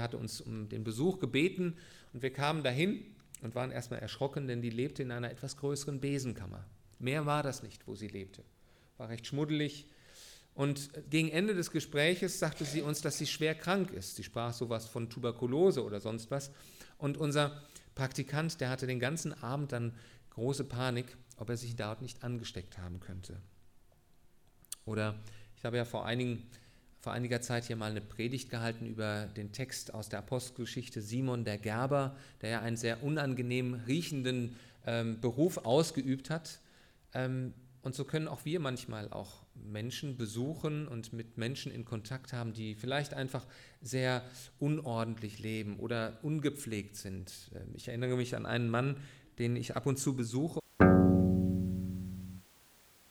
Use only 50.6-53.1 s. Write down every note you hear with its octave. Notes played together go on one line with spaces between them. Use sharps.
A1 F#2